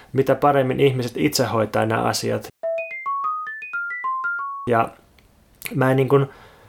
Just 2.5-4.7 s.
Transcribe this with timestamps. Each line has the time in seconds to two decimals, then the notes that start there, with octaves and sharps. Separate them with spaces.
2.63 E5
2.78 D#7
2.91 C7
3.06 C#6
3.24 D#6
3.47 A6
3.62 D#7
3.73 F6
3.90 B6
4.04 C6
4.24 F6
4.39 C#6